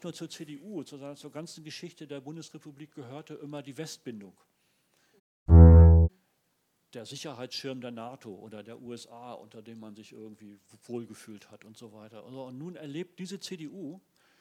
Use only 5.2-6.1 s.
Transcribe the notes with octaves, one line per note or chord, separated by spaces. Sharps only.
E2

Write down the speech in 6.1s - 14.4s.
Der Sicherheitsschirm der NATO oder der USA, unter dem man sich irgendwie wohlgefühlt hat und so weiter. Also, und nun erlebt diese CDU,